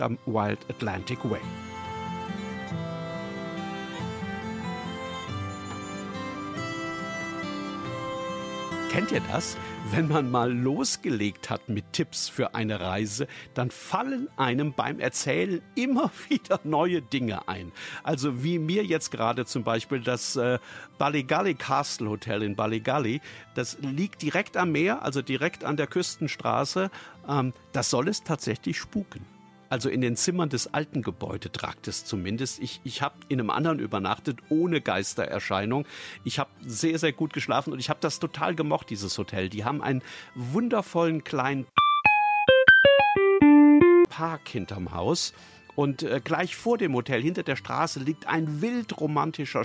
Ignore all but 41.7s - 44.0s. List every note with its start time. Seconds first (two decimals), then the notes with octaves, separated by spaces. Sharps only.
41.78 D6
42.06 G#5
42.49 C5
42.68 G6
42.85 C#5
42.99 G#5
43.16 G4
43.42 D4
43.81 F4